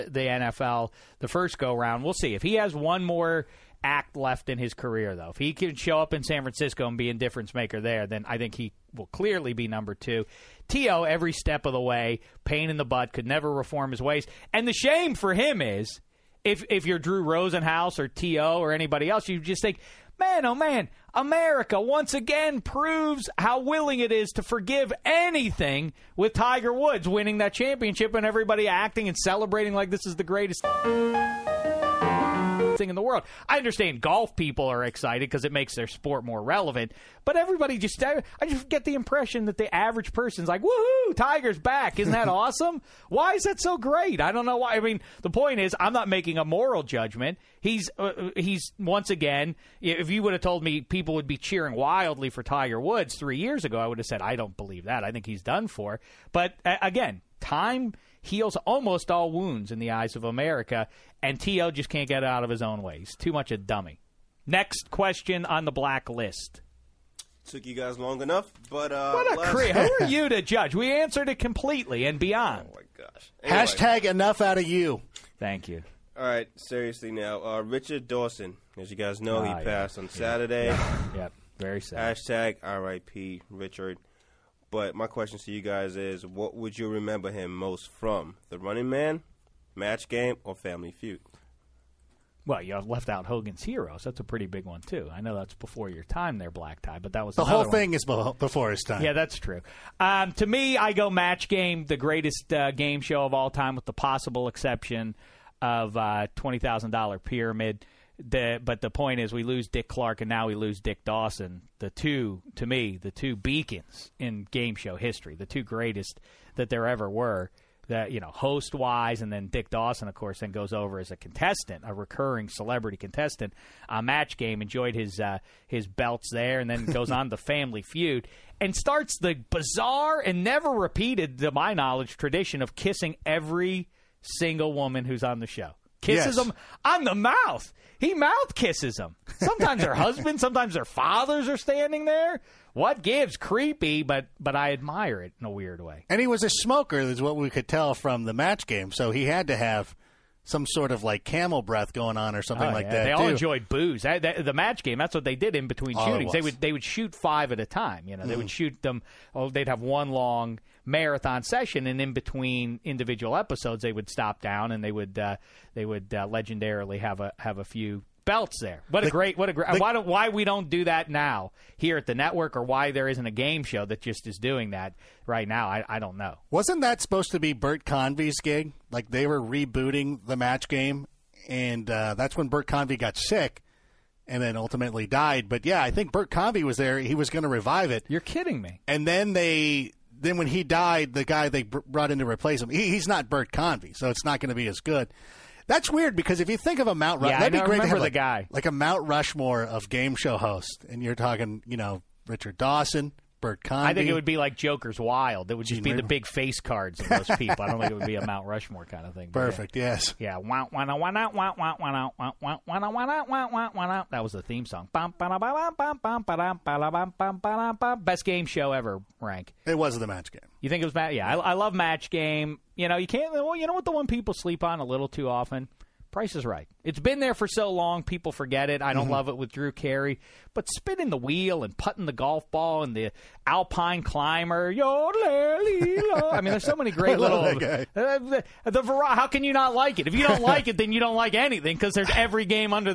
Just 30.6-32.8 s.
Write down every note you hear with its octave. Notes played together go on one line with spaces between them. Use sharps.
D5
A#3
G#5
D#5
D#4
D5
F2
D4
F#3
A#4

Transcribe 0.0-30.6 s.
NFL the first go round, we'll see if he has one more act left in his career though. If he can show up in san francisco and be a difference maker there then i think he will clearly be number two. T.O. every step of the way pain in the butt could never reform his ways. And the shame for him is if if you're Drew Rosenhaus or T.O. or anybody else, you just think, man, oh man, America once again proves how willing it is to forgive anything with Tiger Woods winning that championship and everybody acting and celebrating like this is the greatest